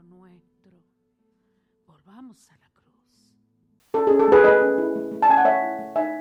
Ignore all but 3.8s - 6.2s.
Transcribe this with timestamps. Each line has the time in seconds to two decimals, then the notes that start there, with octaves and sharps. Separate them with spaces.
3.94 C#4 A4
4.07 C#4 G#4
4.19 A4
4.28 A3 G#4 B4
4.44 A3 B4 D#5
4.62 C#4
4.78 E4
4.96 A3
5.11 A3
5.22 A5
5.29 C#4 G#5
5.37 F#5
5.45 A3 C#5 E5
5.62 E4
5.79 A3
5.96 D#4 E5 G#5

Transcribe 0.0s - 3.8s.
nuestro. Volvamos a la cruz.